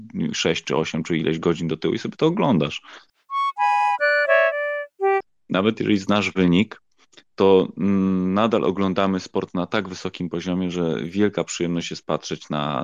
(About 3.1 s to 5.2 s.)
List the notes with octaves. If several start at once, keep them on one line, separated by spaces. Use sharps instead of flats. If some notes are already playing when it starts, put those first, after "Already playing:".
C#6
G#5 B5
D5 F#6
C#5 D5 E5
D5
G4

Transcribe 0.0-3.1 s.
6 czy 8 czy ileś godzin do tyłu i sobie to oglądasz.